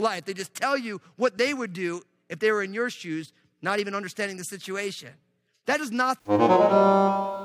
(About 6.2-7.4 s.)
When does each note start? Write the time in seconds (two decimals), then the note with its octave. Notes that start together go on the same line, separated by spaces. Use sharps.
6.28 G#2
6.38 A#2
6.48 F#3
6.59 G#3
6.69 G3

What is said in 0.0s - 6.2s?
life. They just tell you what they would do if they were in your shoes, not even understanding the situation. That is not